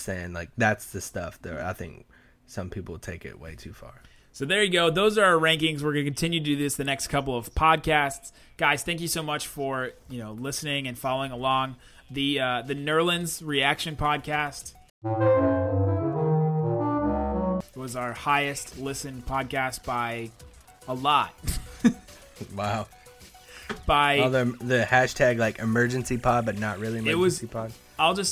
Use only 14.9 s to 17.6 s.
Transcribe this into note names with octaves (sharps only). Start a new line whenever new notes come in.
A2
C5
F#2
G2
E4
C#3
D#3
D#3
A#2
D4
C#2
F#3